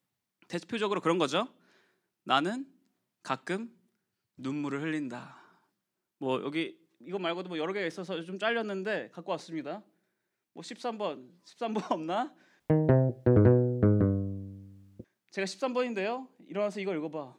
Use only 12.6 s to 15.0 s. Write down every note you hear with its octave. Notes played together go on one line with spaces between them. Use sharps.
D#3
C3
B2
G#2
B2
G#2
G2